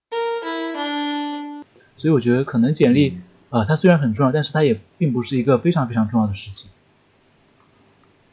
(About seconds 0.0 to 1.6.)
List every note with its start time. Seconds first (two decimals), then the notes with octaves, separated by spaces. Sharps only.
0.11 A#4
0.44 E4
0.76 D4